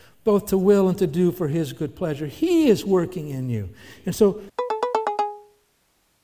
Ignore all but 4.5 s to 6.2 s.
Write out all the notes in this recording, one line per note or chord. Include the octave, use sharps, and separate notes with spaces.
B4
A4
B4
A4
G#4
G#4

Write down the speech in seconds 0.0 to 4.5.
both to will and to do for his good pleasure. He is working in you. And so